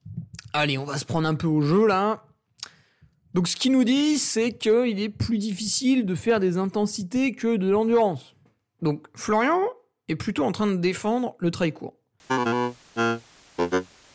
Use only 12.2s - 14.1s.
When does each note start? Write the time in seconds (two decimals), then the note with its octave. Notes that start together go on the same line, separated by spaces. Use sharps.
12.30 C3
12.38 B2
12.45 A#2
12.53 B2
12.97 A#2
13.59 F2
13.72 F#2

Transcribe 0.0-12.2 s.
allez, on va se prendre un peu au jeu là. Donc ce qu'il nous dit, c'est qu'il est plus difficile de faire des intensités que de l'endurance. Donc Florian est plutôt en train de défendre le trail court.